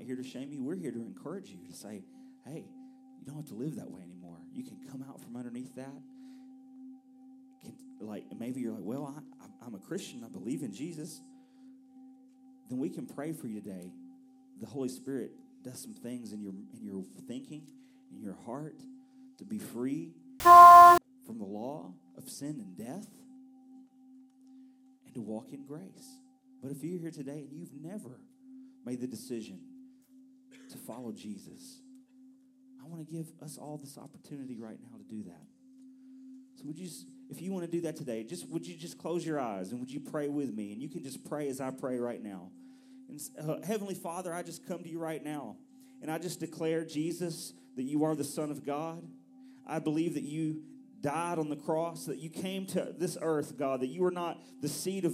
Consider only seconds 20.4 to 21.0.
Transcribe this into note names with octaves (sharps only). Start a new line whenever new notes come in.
F4